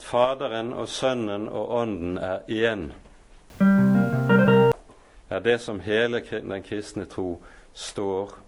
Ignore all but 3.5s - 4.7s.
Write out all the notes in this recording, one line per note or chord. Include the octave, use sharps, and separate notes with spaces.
G3
C3
A#3
C3
G3 A#4
C5
C3 A#4